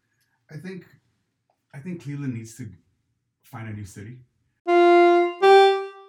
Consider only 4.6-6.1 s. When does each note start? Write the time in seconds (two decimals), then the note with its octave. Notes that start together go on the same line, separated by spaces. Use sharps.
4.68 F4
5.42 G4